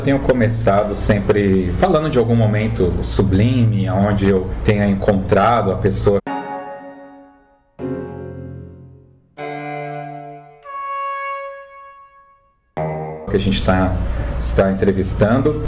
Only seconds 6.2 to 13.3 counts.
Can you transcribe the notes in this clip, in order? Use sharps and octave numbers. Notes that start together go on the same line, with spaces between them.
C#4 G#4 C#5 F#5 A#5
C#4
F1 C#3 F#3 C4
D3 F5 F#5
C#5
D#2